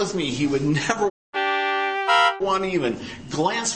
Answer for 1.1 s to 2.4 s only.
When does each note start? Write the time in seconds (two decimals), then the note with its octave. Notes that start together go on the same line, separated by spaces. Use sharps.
1.35 D4 G4
2.08 A#4 F5 B5 E6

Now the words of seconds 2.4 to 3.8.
want to even glance